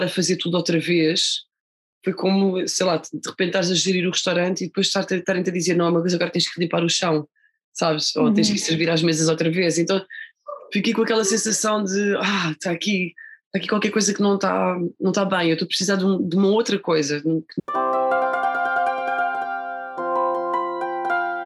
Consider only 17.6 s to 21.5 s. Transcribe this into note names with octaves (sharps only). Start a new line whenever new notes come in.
D5
G3 C4 E4 C5
E5
F5
G5
F5
G5
F5
G5
F5
G5
F5
G5
F5
F5
G5
F3 C4 F4 C6
B5
C6
B5
G5
F5 G5